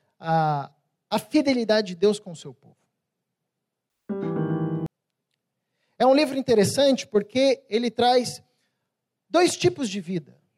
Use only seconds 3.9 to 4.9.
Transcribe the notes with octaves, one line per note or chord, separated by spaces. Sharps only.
G3
E3
D#3
E3